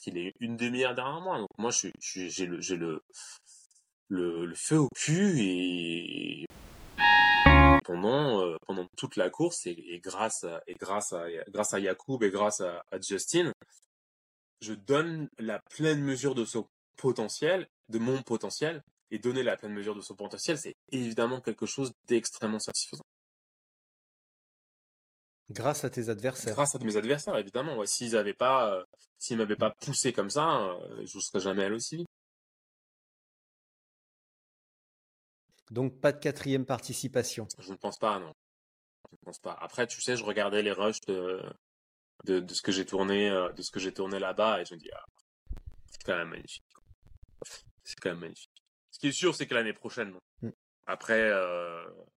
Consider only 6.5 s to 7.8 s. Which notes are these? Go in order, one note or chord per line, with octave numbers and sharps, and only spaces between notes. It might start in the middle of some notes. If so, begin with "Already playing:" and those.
G#5 A#5
D2 C#4 F4